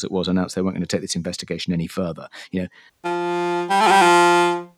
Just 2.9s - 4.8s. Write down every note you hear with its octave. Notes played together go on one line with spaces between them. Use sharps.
F3
G3
A3
F3
G3
F3